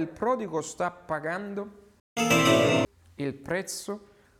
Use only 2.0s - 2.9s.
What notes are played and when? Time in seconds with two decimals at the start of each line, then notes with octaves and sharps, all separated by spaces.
2.17 A#3 G#4 A4
2.30 C4 E4 A#4 C5 D5 E5
2.45 B1 A2 C#4 D#4 D5 D#6
2.65 G2 C3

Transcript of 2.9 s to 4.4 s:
il prezzo